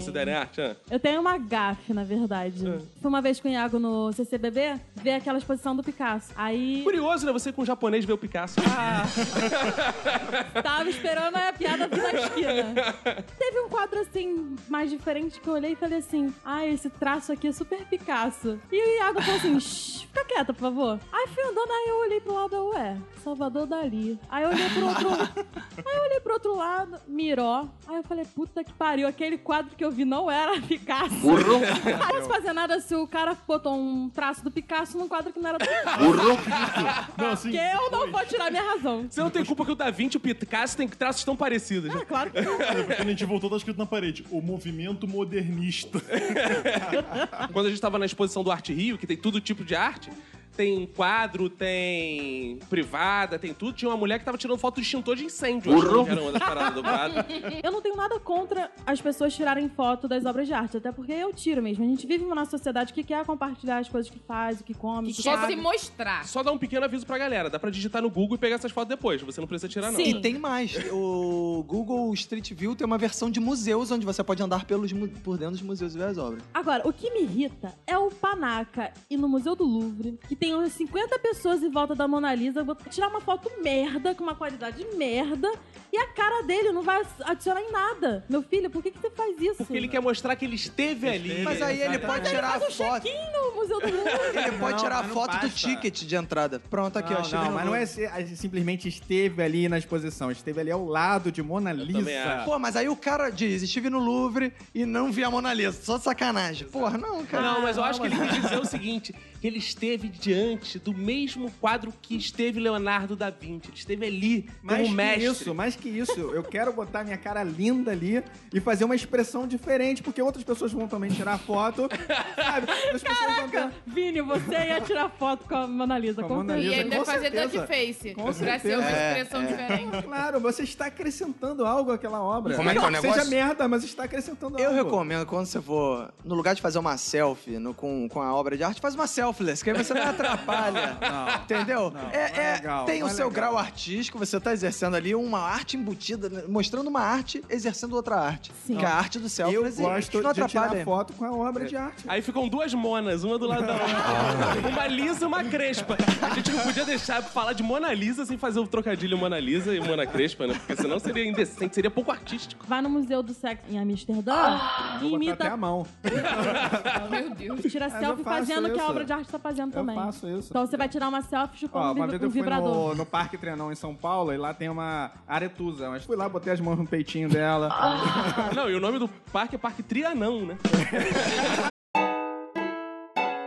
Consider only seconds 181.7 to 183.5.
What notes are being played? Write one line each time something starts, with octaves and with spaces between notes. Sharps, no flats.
D#4 G#4 B4 F#5 A5
E4 A4
C#4 G#4 B4 F#5 A5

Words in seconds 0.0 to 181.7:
considerem arte? hã? Eu tenho uma gafe, na verdade. É. Fui uma vez com o Iago no CCBB ver aquela exposição do Picasso. Aí Curioso, né? Você com um japonês ver o Picasso. Ah, tava esperando a piada vir esquina. Teve um quadro assim, mais diferente, que eu olhei e falei assim: Ah, esse traço aqui é super Picasso. E o Iago falou assim: Shh, fica quieta, por favor. Aí fui andando, aí eu olhei pro lado, ué, Salvador Dali. Aí eu olhei pro outro. aí eu olhei pro outro lado. Miró. Aí eu falei, puta que pariu, aquele quadro que eu vi não era Picasso. Burro. não posso fazer nada se o cara botou um traço do Picasso num quadro que não era do Picasso. Não, assim, Porque eu não vou tirar minha razão. Você não tem culpa que o Da Vinci e o Picasso têm traços tão parecidos. É, claro que não. quando a gente voltou, tá escrito na parede: o movimento modernista. Quando a gente tava na exposição do Arte Rio, que tem todo tipo de arte, tem quadro, tem privada, tem tudo. Tinha uma mulher que tava tirando foto de extintor de incêndio. Achando que era uma das paradas do quadro. Eu não tenho nada contra as pessoas tirarem foto das obras de arte, até porque eu tiro mesmo. A gente vive numa sociedade que quer compartilhar as coisas que faz, o que come, o Que sabe. se mostrar. Só dá um pequeno aviso pra galera. Dá pra digitar no Google e pegar essas fotos depois. Você não precisa tirar, não. Sim. E tem mais. O Google Street View tem uma versão de museus onde você pode andar pelos, por dentro dos museus e ver as obras. Agora, o que me irrita é o Panaca e no Museu do Louvre, que tem umas 50 pessoas em volta da Mona Lisa, vou tirar uma foto merda, com uma qualidade merda, e a cara dele não vai adicionar em nada. Meu filho, por que, que você faz isso? Porque ele quer mostrar que ele esteve ali. Mas aí ele pode tirar a um foto. check-in no Museu do Louvre. Ele pode tirar a foto do ticket de entrada. Pronto, aqui, ó. não, achei não, no mas não é a- simplesmente esteve ali na exposição, esteve ali ao lado de Mona Lisa. Pô, mas aí o cara diz, estive no Louvre e não vi a Mona Lisa. Só de sacanagem. Porra, não, cara. Não, mas eu acho que ele quis dizer o seguinte: que ele esteve diante do mesmo quadro que esteve Leonardo da Vinci. Ele esteve ali Mais como que mestre. isso, mais que isso, eu quero botar minha cara linda ali e fazer uma expressão diferente, porque outras pessoas vão também tirar foto, sabe? As pessoas vão ter- Vini, você ia tirar foto com a Mona Lisa, Com a Mona E Lisa, ainda com fazer certeza. duck face. Com pra ser certeza. uma É, expressão diferente. Claro, você está acrescentando algo àquela obra. Como é que é o Seja negócio? merda, mas está acrescentando Eu algo. recomendo quando você for, no lugar de fazer uma selfie no- com, com a obra de arte, faz uma selfless, que aí você não atrapalha. Entendeu? não é, é- é legal, tem não o é seu legal. grau artístico, você tá exercendo ali uma arte embutida, né, mostrando uma arte, exercendo outra arte. Sim. Que é a arte do Eu selfless e gosto não de atrapalha. tirar foto com a obra de arte. Aí ficam duas monas, uma do lado da outra. Uma lisa e uma crespa. A gente não podia deixar falar de Mona Lisa sem fazer o trocadilho Mona Lisa e Mona Crespa, né? Porque senão seria indecente, seria pouco artístico. Vai no Museu do Sexo em Amsterdã Ah, e botar até a imita, mão. Meu Deus. tira selfie eu faço fazendo o que a obra de arte tá fazendo também. faço isso. Então você vai tirar uma selfie chupando Ó, um, uma vibra- vez eu um fui vibrador. no, no Parque Trenão em São Paulo e lá tem uma aretusa. Mas fui lá, botei as mãos no peitinho dela. Não, e o nome do parque é Parque Trianão, né?